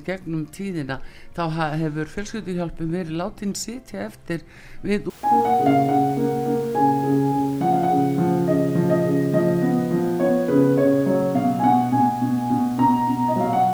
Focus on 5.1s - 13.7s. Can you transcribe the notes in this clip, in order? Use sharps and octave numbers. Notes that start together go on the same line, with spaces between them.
G#5
A#3
F#5
C#3
F5
C#3 F#5
A#3
A#3
C#3 G#5
C#3
C#3
F3 F#5
F5
F#5
C#3
F3
C#3 D#5
F3
D#5
C#3
F3 D#5
B3
F3
B3 C#5
C#3 B4
C#3 C#5
F#3 C#5
B2 F5
G#5
B2 F#5
B2 G#5
B2
B2
B2 A#5
B2
D#5
F#3 F5
F#5